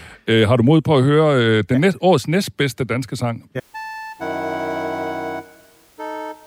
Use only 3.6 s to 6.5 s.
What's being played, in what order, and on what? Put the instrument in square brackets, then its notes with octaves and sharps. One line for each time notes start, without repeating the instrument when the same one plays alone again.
[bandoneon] A5
F#2 D#3 E4 F#5
D#4 A4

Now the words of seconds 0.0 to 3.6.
Øh, har du mod på at høre øh, den næst, årets næstbedste danske sang, Ja,